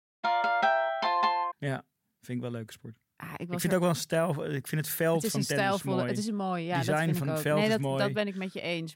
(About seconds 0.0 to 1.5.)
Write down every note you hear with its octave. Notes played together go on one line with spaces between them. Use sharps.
F4 A#4 D5 F5
F5
E5 G5
F4 C5 A5 C6
A5 C6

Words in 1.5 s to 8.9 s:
Ja, vind ik wel een leuke sport. Ah, ik, vind er- ook wel een stijl. Ik vind het veld het is van een tennis stijlvolle, mooi. het is een mooi, ja, Design dat vind van ik het ook. veld nee, is dat, mooi. dat ben ik met je eens.